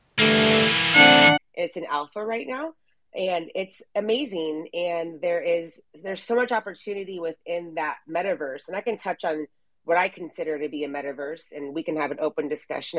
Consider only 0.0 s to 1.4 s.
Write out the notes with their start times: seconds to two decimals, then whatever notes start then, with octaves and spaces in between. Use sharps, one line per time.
0.19 G2 D3 E3 A3 A#3
0.95 D3 A3 C4 D4 F#5